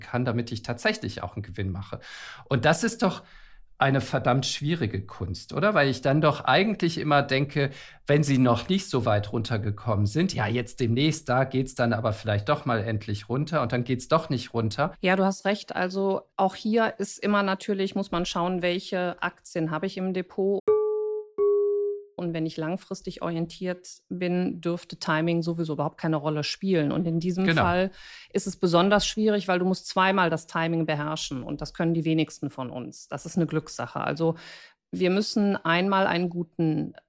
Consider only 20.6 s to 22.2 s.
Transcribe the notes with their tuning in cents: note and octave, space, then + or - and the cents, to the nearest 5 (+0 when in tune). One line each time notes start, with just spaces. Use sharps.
G#4 +45
G#4 -30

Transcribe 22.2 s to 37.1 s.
und wenn ich langfristig orientiert bin, dürfte Timing sowieso überhaupt keine Rolle spielen. Und in diesem genau. Fall ist es besonders schwierig, weil du musst zweimal das Timing beherrschen und das können die wenigsten von uns. Das ist eine Glückssache. Also wir müssen einmal einen guten